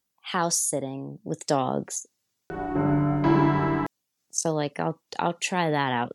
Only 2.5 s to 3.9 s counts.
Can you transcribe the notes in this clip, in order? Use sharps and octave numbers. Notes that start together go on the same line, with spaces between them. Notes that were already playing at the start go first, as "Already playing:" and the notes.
Already playing: G2 E3 G3 F#4
G2 D3 F#3
F#2 D3 G3 E4